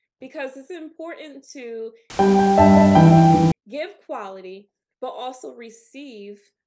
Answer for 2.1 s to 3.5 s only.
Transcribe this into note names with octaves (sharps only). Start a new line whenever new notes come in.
G3 G5
G5
G2 E5 A5
E5
E3 G5
E3